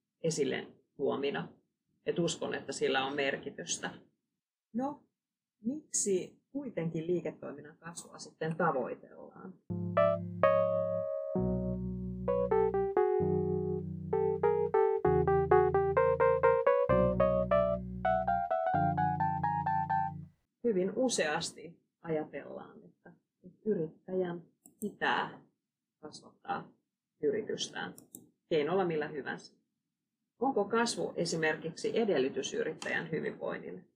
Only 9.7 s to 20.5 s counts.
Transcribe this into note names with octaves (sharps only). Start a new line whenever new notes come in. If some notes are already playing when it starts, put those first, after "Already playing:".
Already playing: G#2 F3
D5 E5
C#5 D#5
C2 B2 F#3
B4 C#5
G4 A4
G4
F#4 G#4
F#2 D#3 F#3
G4 A4
G#4 A#4
G4 A4
E2 C#3 E3 F#4 G#4
G4
F#4 G#4
G4
A#4 C5
A#4 C5
A#4 C5
B4 C#5
C2 B2 F#3 C5 D5
C#5 D#5
D5 E5
E5 F#5
F5 G5
E5 F#5
F#5
F#2 D3 F3 F5 G5
F#5 G#5
G5 A5
G#5 A#5
G5 A5
G5 A5